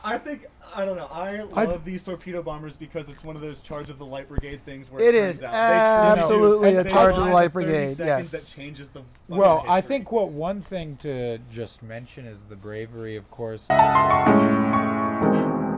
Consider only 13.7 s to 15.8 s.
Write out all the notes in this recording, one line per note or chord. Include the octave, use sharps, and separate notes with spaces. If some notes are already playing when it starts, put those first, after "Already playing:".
Already playing: C#2 C#3 D#5 E5 F#5
A5
C6
C#6
A2 G#3 C#4
C#6
E1 E2 D#3 G#3 C4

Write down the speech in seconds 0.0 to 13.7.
I, I think I don't know. I love I've- these torpedo bombers because it's one of those charge of the light brigade things where It it, turns is out they truly absolutely a charge of the light brigade, yes. that changes the. fucking Well, I think what one thing to just mention is the bravery, of course,